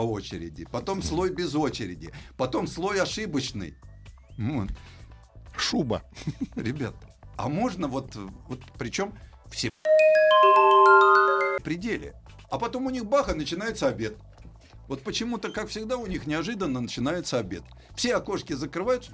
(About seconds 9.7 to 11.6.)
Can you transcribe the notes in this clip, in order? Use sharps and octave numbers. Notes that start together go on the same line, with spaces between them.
D#5
D#7
G#6
C6
G4
A5
C6
F6
D#6
F#6
C#5
C7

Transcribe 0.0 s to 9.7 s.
очереди, потом слой без очереди, потом слой ошибочный. Вот. Шуба. Ребят, а можно вот, вот причем все